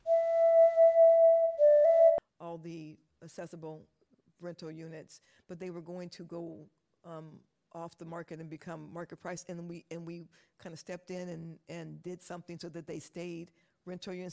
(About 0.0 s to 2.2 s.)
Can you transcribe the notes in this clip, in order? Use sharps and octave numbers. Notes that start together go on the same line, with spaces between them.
E5
D5
E5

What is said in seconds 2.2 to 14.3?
all the accessible rental units, but they were going to go um, off the market and become market price, and we and we kind of stepped in and, and did something so that they stayed rental units.